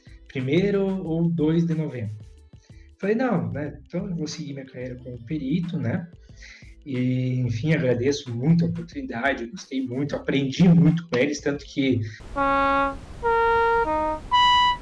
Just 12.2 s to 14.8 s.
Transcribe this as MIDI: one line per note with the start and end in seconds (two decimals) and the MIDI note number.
12.37 12.91 61
13.24 13.83 70
13.85 14.15 63
14.32 14.72 83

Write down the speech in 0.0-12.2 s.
Primeiro ou 2 de novembro. Falei, não, né? Então eu vou seguir minha carreira como perito, né? E, enfim, agradeço muito a oportunidade, gostei muito, aprendi muito com eles, tanto que